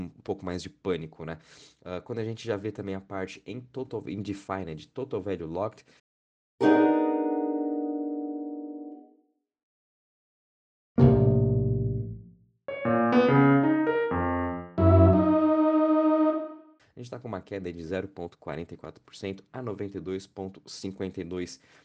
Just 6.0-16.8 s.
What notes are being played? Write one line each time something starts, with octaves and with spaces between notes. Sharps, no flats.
B3 D4 D#4 F#4 G#4 A#4
A#1 A2 C3 A#3
C#5
A#2
B3
C#3
D#4
A#4
F2
F#2 E4
D#4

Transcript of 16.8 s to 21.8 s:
a gente está com uma queda de 0,44% a 92,52